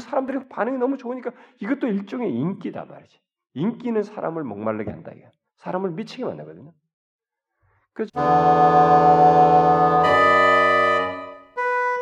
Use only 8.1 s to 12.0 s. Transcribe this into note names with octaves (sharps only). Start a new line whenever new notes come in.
E2 D3 B3
F#2 D5 D#5 B5
B4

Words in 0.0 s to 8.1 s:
사람들의 반응이 너무 좋으니까 이것도 일종의 인기다 말이지. 인기는 사람을 목마르게 한다. 이게. 사람을 미치게 만나거든요. 그래서